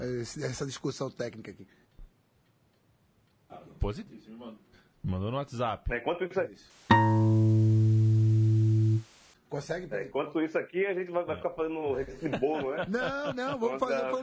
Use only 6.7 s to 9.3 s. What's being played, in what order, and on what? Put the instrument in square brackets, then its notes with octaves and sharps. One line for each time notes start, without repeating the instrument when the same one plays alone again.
[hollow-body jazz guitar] A2 A#5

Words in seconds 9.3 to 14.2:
Consegue? é, enquanto isso aqui, a gente vai, vai ficar fazendo esse bolo, né? Não, não, vamos Quando fazer.